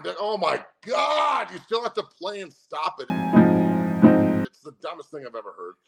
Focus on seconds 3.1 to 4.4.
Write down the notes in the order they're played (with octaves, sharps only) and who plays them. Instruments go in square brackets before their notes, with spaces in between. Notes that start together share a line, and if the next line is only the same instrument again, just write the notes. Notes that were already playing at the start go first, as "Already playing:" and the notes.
Already playing: [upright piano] G#2 F3 C4 G#5
G#2 F3 C4 D#4
G#2 F3 C4 D#4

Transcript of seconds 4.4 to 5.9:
It's the dumbest thing I've ever heard.